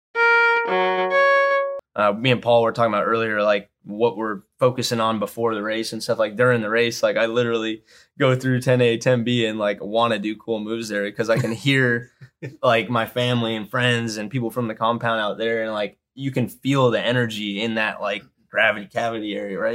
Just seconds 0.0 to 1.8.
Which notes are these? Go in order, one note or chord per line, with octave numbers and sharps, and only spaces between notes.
A#4
F#3
C#5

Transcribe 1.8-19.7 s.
Uh, me and Paul were talking about earlier, like what we're focusing on before the race and stuff. Like during the race, like I literally go through 10A, 10B and like want to do cool moves there because I can hear like my family and friends and people from the compound out there and like you can feel the energy in that like gravity cavity area, right?